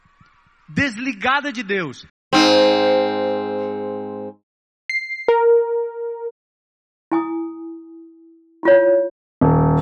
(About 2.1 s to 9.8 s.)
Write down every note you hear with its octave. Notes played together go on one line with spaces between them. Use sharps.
G#2 C4
C7
A#4
E4 G#5 D#6
E4 F4 C#5
D#1